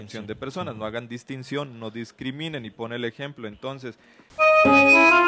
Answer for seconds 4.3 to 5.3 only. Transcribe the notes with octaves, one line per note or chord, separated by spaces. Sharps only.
D#5 D#7
C#4 G#4
E4
F4